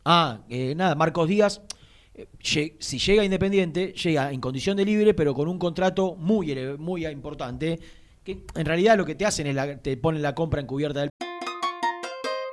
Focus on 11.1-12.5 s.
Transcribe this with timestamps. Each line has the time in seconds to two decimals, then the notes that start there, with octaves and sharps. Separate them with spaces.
11.21 F4
11.41 F4
11.46 D#6
11.62 F4 C#6
11.83 F4 A#5
12.03 C5 F5
12.24 C5 D#5